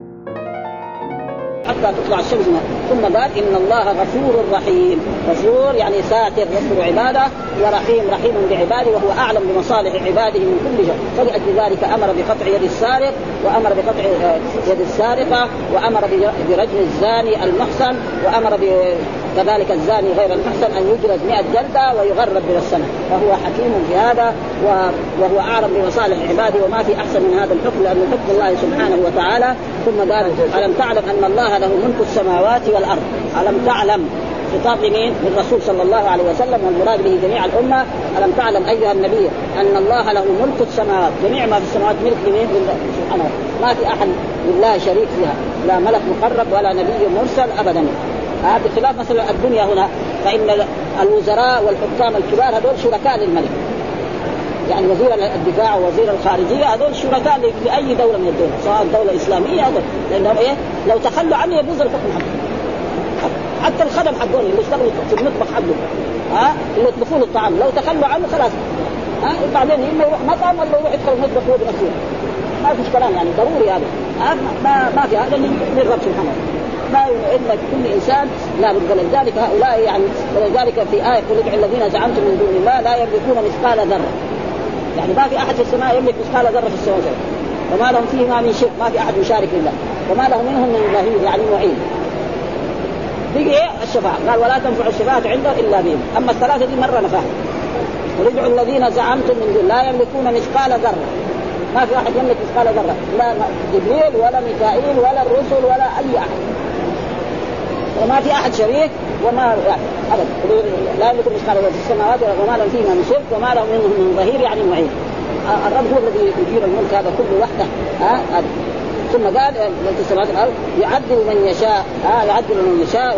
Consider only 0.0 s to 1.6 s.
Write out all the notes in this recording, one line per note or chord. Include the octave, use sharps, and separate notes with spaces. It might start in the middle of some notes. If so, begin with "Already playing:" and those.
Already playing: C2 A#2 F3 A#3
A2 F3 A#3 C#5
D#5
F5
F#5
A5
A#5
A#5
C#2 C3 F3 A#3 A5
F#5
D#5
C#5
C5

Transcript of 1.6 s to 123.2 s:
حتى تطلع الشمس. ثم قال إن الله غفور رحيم. غفور يعني ساتر يستر عباده ورحيم رحيم بعباده وهو أعلم بمصالح عباده من كل شيء. فلأجل ذلك أمر بقطع يد السارق وأمر بقطع يد السارقة وأمر برجم الزاني المحصن وأمر كذلك الزاني غير المحسن أن يجلد 100 جلدة ويغرب من السنة فهو حكيم في هذا وهو اعلم بمصالح عباده وما في أحسن من هذا الحكم لأنه حكم الله سبحانه وتعالى. ثم قال ألم تعلم أن الله له ملك السماوات والأرض؟ ألم تعلم؟ خطاب لمين؟ للرسول صلى الله عليه وسلم والمراد به جميع الأمة، ألم تعلم أيها النبي أن الله له ملك السماوات، جميع ما في السماوات ملك لمين؟ سبحانه. ما في أحد لله شريك فيها، لا ملك مقرب ولا نبي مرسل ابدا، هذا بخلاف مثلا الدنيا هنا فإن الوزراء والحكام الكبار هذول شركاء للملك. يعني وزير الدفاع ووزير الخارجية هذول شركاء لأي دولة من الدول سواء دولة إسلامية هذول لأنهم إيه؟ لو تخلوا عنه يجوز الحكم حقهم. حتى الخدم حقهم اللي يشتغلوا في المطبخ حقهم. ها؟ اللي يطبخوا له الطعام. لو تخلوا عنه خلاص. ها؟ بعدين إما يروح مطعم ولا يروح يدخل المطبخ هو بنفسه ما فيش كلام يعني ضروري هذا. ما ما في هذا. للرب سبحانه. ما إلا كل إنسان لا بد ولذلك هؤلاء يعني ولذلك في آية قل ادعوا الذين زعمتم من دون الله لا يملكون مثقال ذرة. يعني ما في أحد في السماء يملك مثقال ذرة في السماء. وما لهم فيهما من شرك ما في أحد يشارك لله وما له منهم من ظهير يعني معين بقي إيه؟ الشفاعة. قال ولا تنفع الشفاعة عنده إلا بهم. أما الثلاثة دي مرة نفاها قل الذين زعمتم من دون لا يملكون مثقال ذرة. ما في احد يملك مثقال ذرة. لا. جبريل ولا ميكائيل ولا الرسل ولا أي أحد. وما في أحد شريك وما يعني ابدا لا يملك مثقال في السماوات وما لهم فيهما من شرك وما لهم منهم من ظهير يعني معين. الرب هو الذي يدير الملك هذا كله وحده. ها؟ ثم قال ملك السماوات والارض يعذب من يشاء ها يعذب من يشاء